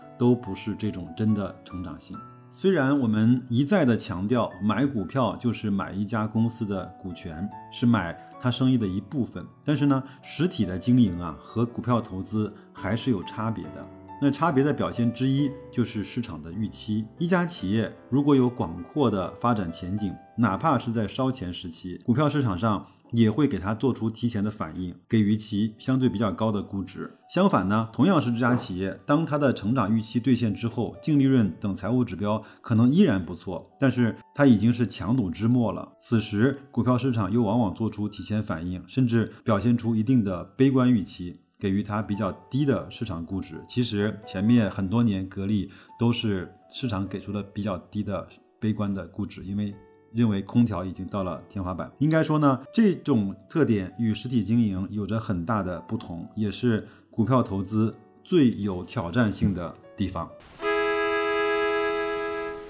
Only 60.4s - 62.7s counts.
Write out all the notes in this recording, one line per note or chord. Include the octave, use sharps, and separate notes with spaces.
E4 G#4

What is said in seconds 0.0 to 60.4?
都不是这种真的成长性。虽然我们一再的强调，买股票就是买一家公司的股权，是买它生意的一部分，但是呢，实体的经营啊和股票投资还是有差别的。那差别的表现之一就是市场的预期。一家企业如果有广阔的发展前景，哪怕是在烧钱时期，股票市场上也会给它做出提前的反应，给予其相对比较高的估值。相反呢，同样是这家企业，当它的成长预期兑现之后，净利润等财务指标可能依然不错，但是它已经是强弩之末了。此时，股票市场又往往做出提前反应，甚至表现出一定的悲观预期。给予它比较低的市场估值，其实前面很多年格力都是市场给出了比较低的悲观的估值，因为认为空调已经到了天花板。应该说呢，这种特点与实体经营有着很大的不同，也是股票投资最有挑战性的地方。